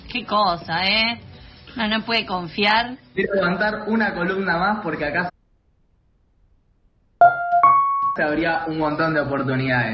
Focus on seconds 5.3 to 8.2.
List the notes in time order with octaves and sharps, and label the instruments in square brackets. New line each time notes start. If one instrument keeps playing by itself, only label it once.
[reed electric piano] F5
C#6